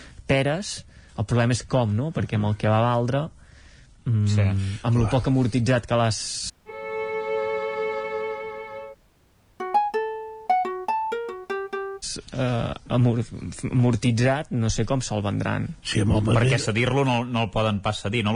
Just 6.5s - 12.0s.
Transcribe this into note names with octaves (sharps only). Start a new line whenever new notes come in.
A4 C#5
F#4
G#5
A4
F#5
F#4
A5
A#4
F#4
G4
G4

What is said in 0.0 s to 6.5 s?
peres el problema és com, no? perquè amb el que va valdre mm, Sí. amb el poc amortitzat que l'has